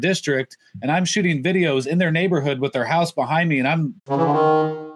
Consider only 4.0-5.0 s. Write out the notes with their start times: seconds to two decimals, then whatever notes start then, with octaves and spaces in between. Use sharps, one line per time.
4.09 C#3
4.17 E3
4.25 D3
4.33 D#3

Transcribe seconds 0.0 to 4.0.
district and I'm shooting videos in their neighborhood with their house behind me and I'm